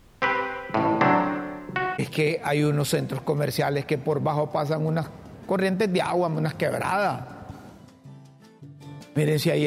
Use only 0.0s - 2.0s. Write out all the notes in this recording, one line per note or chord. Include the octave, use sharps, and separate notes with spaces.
C4 G4 B4
A1 A2
D3 F#3 C4 D4
F#4